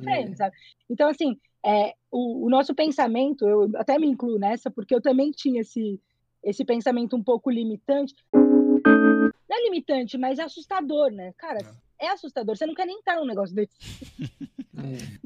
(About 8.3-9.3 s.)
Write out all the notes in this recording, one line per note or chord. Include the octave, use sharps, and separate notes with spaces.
C4 D4 G#4
A3 C#4 D#4 A4 D#6 G6